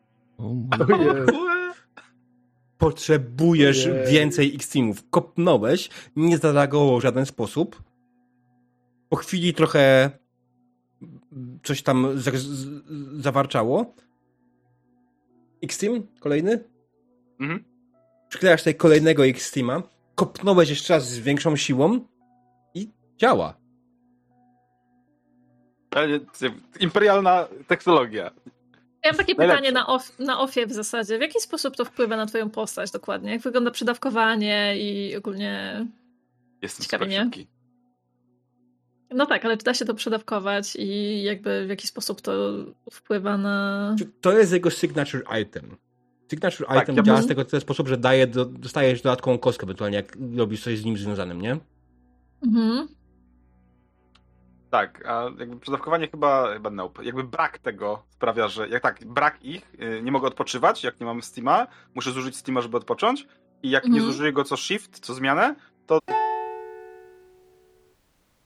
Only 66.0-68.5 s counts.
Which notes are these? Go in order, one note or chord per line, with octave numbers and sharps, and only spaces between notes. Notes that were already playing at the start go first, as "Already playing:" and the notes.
F#4 A4